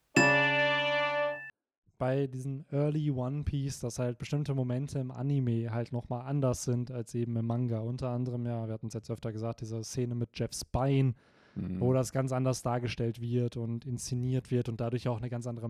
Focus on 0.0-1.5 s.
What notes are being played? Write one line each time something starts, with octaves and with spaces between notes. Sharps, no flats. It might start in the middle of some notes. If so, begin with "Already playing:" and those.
C#3 D4 D5 A6 E7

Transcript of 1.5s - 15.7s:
bei diesen Early One Piece, dass halt bestimmte Momente im Anime halt nochmal anders sind als eben im Manga. Unter anderem, ja, wir hatten es jetzt öfter gesagt, diese Szene mit Jeff Spine, Mhm. wo das ganz anders dargestellt wird und inszeniert wird und dadurch auch eine ganz andere